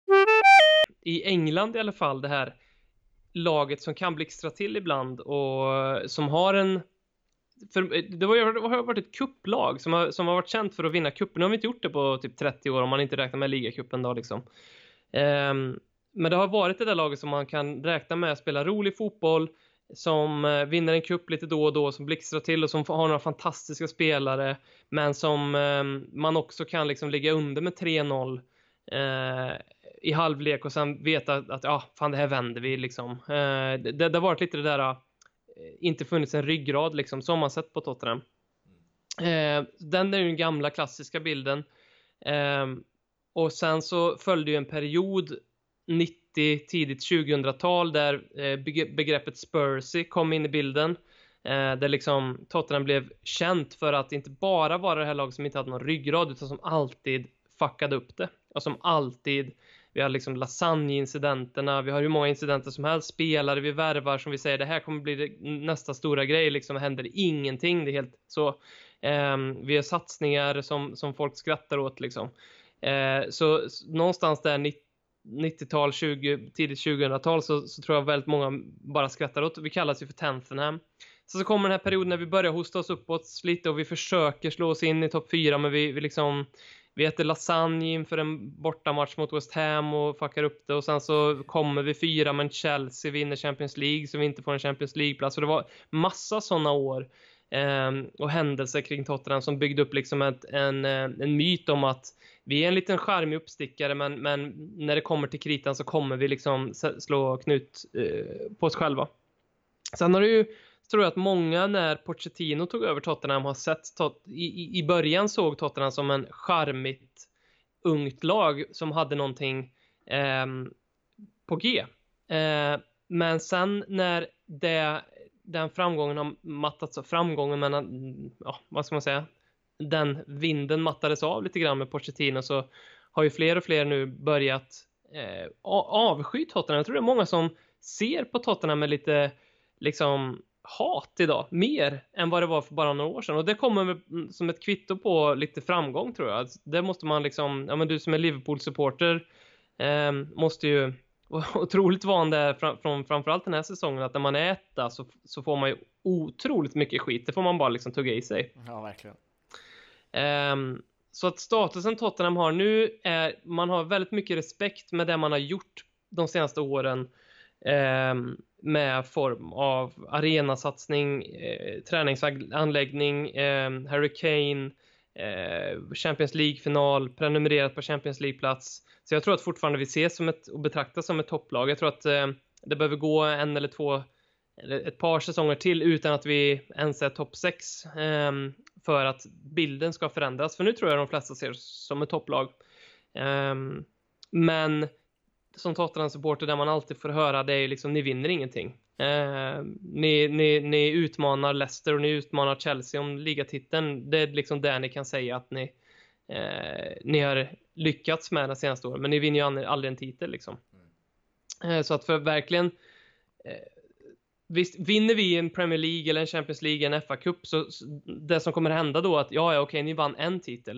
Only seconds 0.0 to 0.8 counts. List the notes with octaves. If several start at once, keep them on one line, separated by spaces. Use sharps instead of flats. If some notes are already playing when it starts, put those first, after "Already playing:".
G4
A4
G5
D#5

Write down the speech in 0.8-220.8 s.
i England i alla fall det här laget som kan blixtra till ibland och som har en för eh, det har varit ett kupplag som har, som har varit känt för att vinna cupen. Nu har vi inte gjort det på typ 30 år om man inte räknar med ligacupen då liksom. Um, men det har varit det där laget som man kan räkna med att spela rolig fotboll, som uh, vinner en cup lite då och då, som blixtrar till och som har några fantastiska spelare, men som um, man också kan liksom ligga under med 3-0 eh, i halvlek och sen veta att ja, fan det här vänder vi liksom. Eh, det, det har varit lite det där eh, inte funnits en ryggrad liksom, som man sett på Tottenham. Eh, den är ju den gamla klassiska bilden. Eh, och sen så följde ju en period 90, tidigt 2000-tal där eh, begreppet Spursy kom in i bilden. Eh, där liksom Tottenham blev känt för att inte bara vara det här laget som inte hade någon ryggrad utan som alltid fuckade upp det. Och som alltid vi har liksom lasagne-incidenterna, vi har hur många incidenter som helst, spelare vi värvar som vi säger det här kommer bli nästa stora grej, liksom händer ingenting, det är helt så. Eh, vi har satsningar som, som folk skrattar åt liksom. Eh, så någonstans där 90-tal, 20, tidigt 2000-tal så, så, tror jag väldigt många bara skrattar åt. Vi kallas ju för Tenthenham. Så, så kommer den här perioden när vi börjar hosta oss uppåt lite och vi försöker slå oss in i topp 4 men vi, vi liksom vi äter lasagne inför en bortamatch mot West Ham och fuckar upp det och sen så kommer vi fyra men Chelsea vinner Champions League så vi inte får en Champions League-plats. Och det var massa sådana år eh, och händelser kring Tottenham som byggde upp liksom ett, en, eh, en myt om att vi är en liten charmig uppstickare men, men när det kommer till kritan så kommer vi liksom slå knut eh, på oss själva. Sen har det ju tror jag att många när Pochettino tog över Tottenham har sett tot i, i början såg Tottenham som en charmigt ungt lag som hade någonting eh, på G. Eh, men sen när det, den framgången har mattats av, framgången men eh, ja, vad ska man säga, den vinden mattades av lite grann med Pochettino så har ju fler och fler nu börjat eh, avsky Tottenham. Jag tror det är många som ser på Tottenham med lite liksom hat idag, mer än vad det var för bara några år sedan. Och det kommer som ett kvitto på lite framgång tror jag. Det måste man liksom, ja men du som är Liverpool-supporter eh, måste ju vara otroligt van där från, från framförallt den här säsongen att när man är etta så, så får man ju otroligt mycket skit. Det får man bara liksom tugga i sig. Ja, verkligen. Eh, så att statusen Tottenham har nu är, man har väldigt mycket respekt med det man har gjort de senaste åren. Eh, med form av arenasatsning, eh, träningsanläggning, eh, Hurricane, eh, Champions League-final, prenumererat på Champions League-plats. Så jag tror att fortfarande vi ses som ett, och betraktas som ett topplag. Jag tror att eh, det behöver gå en eller två, eller ett par säsonger till utan att vi ens är topp 6 eh, för att bilden ska förändras. För nu tror jag de flesta ser oss som ett topplag. Eh, men som Tottenham-supporter där man alltid får höra det är liksom ni vinner ingenting. Eh, ni, ni, ni utmanar Leicester och ni utmanar Chelsea om ligatiteln. Det är liksom där ni kan säga att ni, eh, ni har lyckats med de senaste åren. Men ni vinner ju aldrig, aldrig en titel liksom. Mm. Eh, så att för verkligen eh, Visst, vinner vi en Premier League eller en Champions League, en FA-cup, så, det som kommer hända då är att ja, ja okej, ni vann en titel.